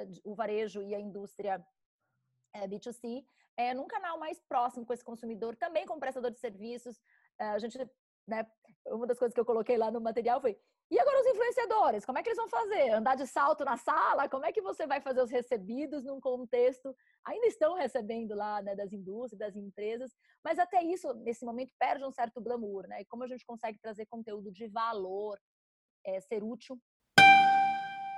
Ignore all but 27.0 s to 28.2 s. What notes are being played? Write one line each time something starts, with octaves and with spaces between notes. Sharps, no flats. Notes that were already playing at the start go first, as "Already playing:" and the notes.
G5